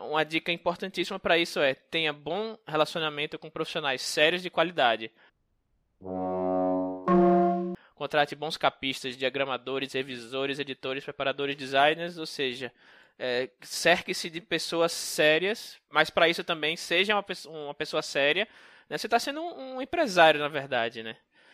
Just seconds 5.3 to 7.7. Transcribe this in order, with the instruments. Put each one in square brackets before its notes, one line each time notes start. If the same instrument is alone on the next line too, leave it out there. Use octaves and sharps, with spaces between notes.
[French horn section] F#2
[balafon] F#3 [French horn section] F4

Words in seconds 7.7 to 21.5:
Contrate bons capistas, diagramadores, revisores, editores, preparadores, designers, ou seja, é, cerque-se de pessoas sérias, mas para isso também seja uma, uma pessoa séria né? Você está sendo um, um, empresário, na verdade, né?